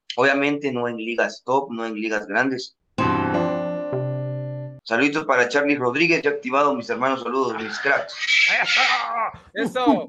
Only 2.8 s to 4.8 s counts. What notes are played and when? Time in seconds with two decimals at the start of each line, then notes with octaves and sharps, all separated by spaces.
2.98 G2 B2 E3 C4
3.34 F3 D4
3.93 C3